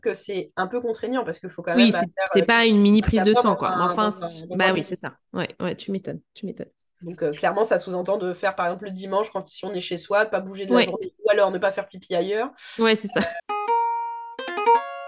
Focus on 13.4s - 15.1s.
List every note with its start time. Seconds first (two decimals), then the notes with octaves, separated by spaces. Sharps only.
13.49 G#4
13.68 A#4
14.39 C5
14.48 F4
14.57 G#4
14.66 A#4
14.75 C#5 F5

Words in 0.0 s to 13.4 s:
que c'est un peu contraignant parce qu'il faut quand même. Oui, c'est pas une mini prise de sang, quoi. enfin, bah oui, c'est ça. Ouais, ouais, tu m'étonnes. Tu m'étonnes. Donc euh, clairement, ça sous-entend de faire par exemple le dimanche quand si on est chez soi, de pas bouger de la journée, ou alors ne pas faire pipi ailleurs. Ouais, c'est ça.